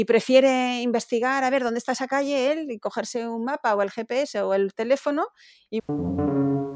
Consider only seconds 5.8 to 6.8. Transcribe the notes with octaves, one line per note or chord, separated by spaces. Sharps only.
D3
F2
F#2
D3
C#3